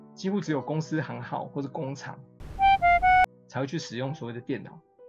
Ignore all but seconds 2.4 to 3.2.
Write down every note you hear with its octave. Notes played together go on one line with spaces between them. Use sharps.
G5
F5
F#5